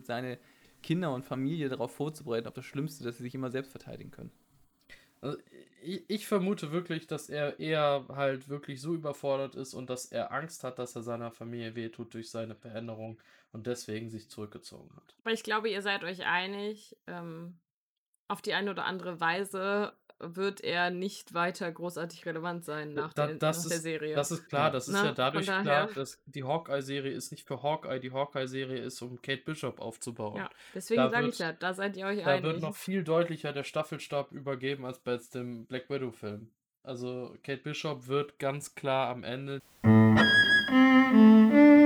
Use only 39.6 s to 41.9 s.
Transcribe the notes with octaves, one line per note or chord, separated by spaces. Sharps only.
A2
G#6
C4
A3
D4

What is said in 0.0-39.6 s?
seine Kinder und Familie darauf vorzubereiten, auf das Schlimmste, dass sie sich immer selbst verteidigen können. Also ich, ich vermute wirklich, dass er eher halt wirklich so überfordert ist und dass er Angst hat, dass er seiner Familie wehtut durch seine Veränderung und deswegen sich zurückgezogen hat. Aber ich glaube, ihr seid euch einig, ähm, auf die eine oder andere Weise wird er nicht weiter großartig relevant sein nach, Da- der, nach der ist- Serie. Das ist klar, das ist Na, ja dadurch klar, dass die Hawkeye-Serie ist nicht für Hawkeye, die Hawkeye-Serie ist, um Kate Bishop aufzubauen. ja, deswegen da sage ich ja, da seid ihr euch Da einig. wird noch viel deutlicher der Staffelstab übergeben als bei dem Black Widow-Film. Also Kate Bishop wird ganz klar am Ende